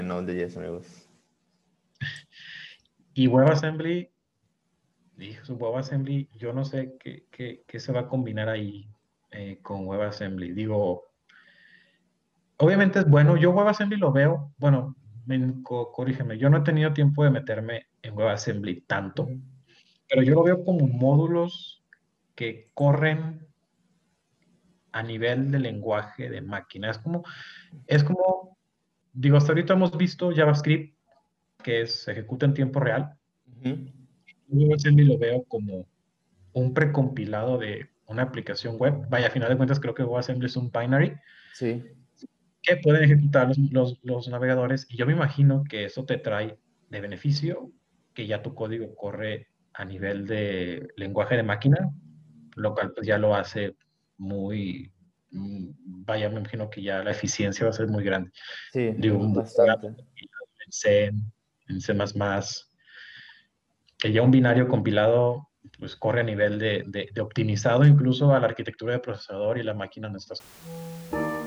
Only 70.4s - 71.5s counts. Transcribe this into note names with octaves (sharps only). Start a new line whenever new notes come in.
E3
D#2 D#4 E4 A#4 D5